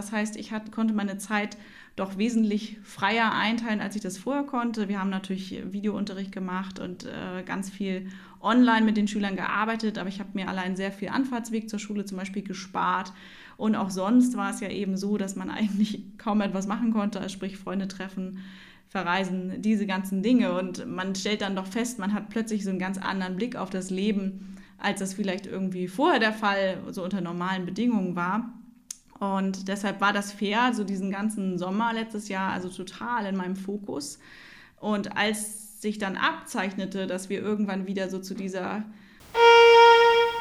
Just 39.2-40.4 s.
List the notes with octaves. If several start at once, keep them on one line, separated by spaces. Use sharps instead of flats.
A#4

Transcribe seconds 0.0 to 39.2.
Das heißt, ich konnte meine Zeit doch wesentlich freier einteilen, als ich das vorher konnte. Wir haben natürlich Videounterricht gemacht und äh, ganz viel online mit den Schülern gearbeitet, aber ich habe mir allein sehr viel Anfahrtsweg zur Schule zum Beispiel gespart. Und auch sonst war es ja eben so, dass man eigentlich kaum etwas machen konnte, sprich Freunde treffen, verreisen, diese ganzen Dinge. Und man stellt dann doch fest, man hat plötzlich so einen ganz anderen Blick auf das Leben, als das vielleicht irgendwie vorher der Fall, so unter normalen Bedingungen war. Und deshalb war das Pferd so diesen ganzen Sommer letztes Jahr also total in meinem Fokus. Und als sich dann abzeichnete, dass wir irgendwann wieder so zu dieser